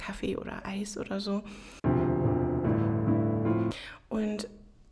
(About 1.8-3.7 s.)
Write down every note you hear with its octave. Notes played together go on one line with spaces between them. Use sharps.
E1 D2 C3 F3
E1 D2 C3 F3
A1 G2 D3 A3 E4
A1 G2 D3 A3 E4
A2 F3 C4 F4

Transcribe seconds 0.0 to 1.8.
Kaffee oder Eis oder so.